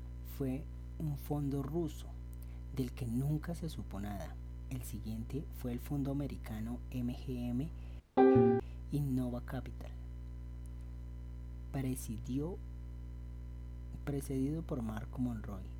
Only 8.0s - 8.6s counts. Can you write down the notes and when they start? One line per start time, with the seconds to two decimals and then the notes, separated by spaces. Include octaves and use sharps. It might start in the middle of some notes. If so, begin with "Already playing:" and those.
8.17 C4 G4
8.35 A#2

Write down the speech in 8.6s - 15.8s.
Innova Capital, presidió, precedido por Marco Monroy,